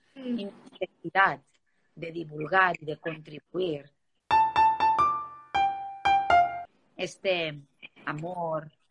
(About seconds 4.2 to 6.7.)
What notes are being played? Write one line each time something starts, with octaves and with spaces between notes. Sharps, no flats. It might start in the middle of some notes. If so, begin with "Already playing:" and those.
A5
A5
A5
D6
G5
G5
F5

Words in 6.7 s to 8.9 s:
este amor,